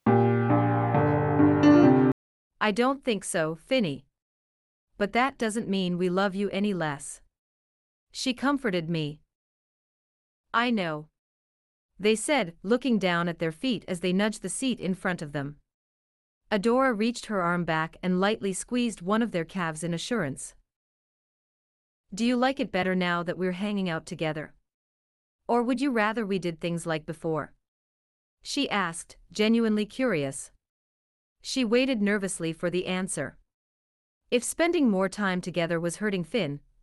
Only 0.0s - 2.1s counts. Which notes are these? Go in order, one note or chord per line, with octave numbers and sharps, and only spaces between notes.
A#2 G4
A#1
G1
G2
D4
F4
C3 G4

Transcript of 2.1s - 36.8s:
I don't think so, Finny. But that doesn't mean we love you any less. She comforted me. I know. They said, looking down at their feet as they nudged the seat in front of them. Adora reached her arm back and lightly squeezed one of their calves in assurance. Do you like it better now that we're hanging out together? Or would you rather we did things like before? She asked, genuinely curious. She waited nervously for the answer. If spending more time together was hurting Finn,